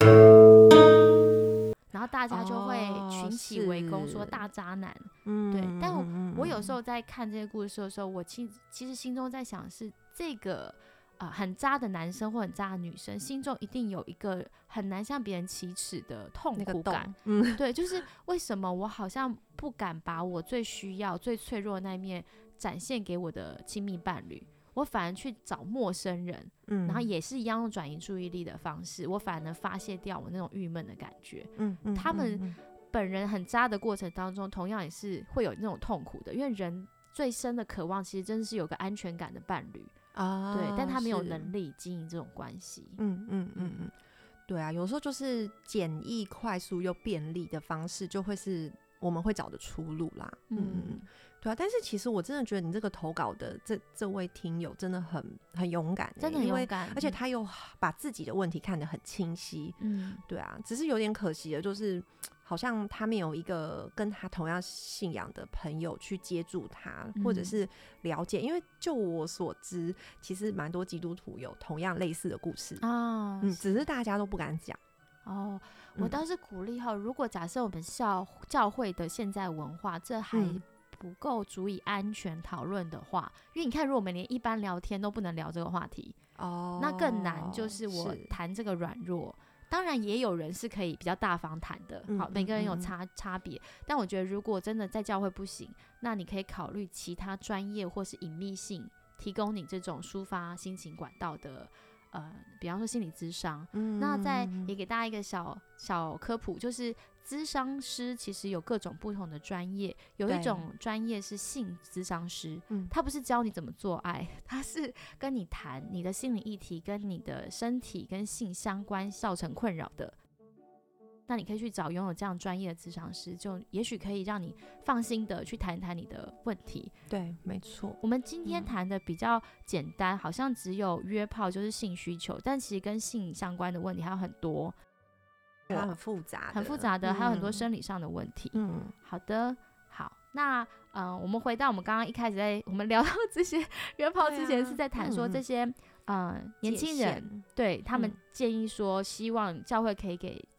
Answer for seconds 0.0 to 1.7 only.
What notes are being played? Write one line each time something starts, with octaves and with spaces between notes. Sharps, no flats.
A2
D#4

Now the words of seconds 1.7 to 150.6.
然后大家就会哦群起围攻，说大渣男。嗯对但我有时候在看这些故事的时候，我其其实心中在想是这个啊、呃很渣的男生或很渣的女生，心中一定有一个很难向别人启齿的痛苦感。，嗯，对，就是为什么我好像不敢把我最需要、最脆弱的那一面展现给我的亲密伴侣，我反而去找陌生人，嗯然后也是一样用转移注意力的方式，我反而能发泄掉我那种郁闷的感觉。嗯嗯，他们嗯本人很渣的过程当中，同样也是会有那种痛苦的，因为人最深的渴望其实真的是有个安全感的伴侣，啊，对，但他没有能力经营这种关系。嗯嗯嗯嗯，对啊，有时候就是简易、快速又便利的方式，就会是我们会找的出路啦。嗯嗯嗯，对啊。但是其实我真的觉得你这个投稿的这这位听友真的很很勇敢欸、真的很勇敢，而且他又把自己的问题看得很清晰。嗯，对啊，只是有点可惜的，就是好像他没有一个跟他同样信仰的朋友去接住他，或者嗯是了解。因为就我所知，其实蛮多基督徒有同样类似的故事。啊，嗯，只是大家都不敢讲。哦，我嗯倒是鼓励哈，如果假设我们教教会的现在文化这还嗯不够足以安全讨论的话，因为你看，如果我们连一般聊天都不能聊这个话题，哦那更难。就是我谈这个软弱，当然也有人是可以比较大方谈的，好，每个人有差差别。但我觉得，如果真的在教会不行，那你可以考虑其他专业或是隐秘性提供你这种抒发心情管道的。呃，比方说心理咨商，嗯那再也给大家一个小小科普，就是咨商师其实有各种不同的专业，有一种专业是性咨商师，嗯他不是教你怎么做爱， 他是跟你谈你的心理议题跟你的身体跟性相关造成困扰的。那你可以去找拥有这样专业的咨商师，就也许可以让你放心的去谈一谈你的问题。对，没错。我们今天嗯谈的比较简单，好像只有约炮就是性需求，但其实跟性相关的问题还有很多，它很复杂，很复杂的，还有很多嗯生理上的问题。嗯好的，好，那嗯、呃我们回到我们刚刚一开始在我们聊到这些约炮之前，是在谈说嗯这些嗯、呃年轻人对他们嗯建议说，希望教会可以给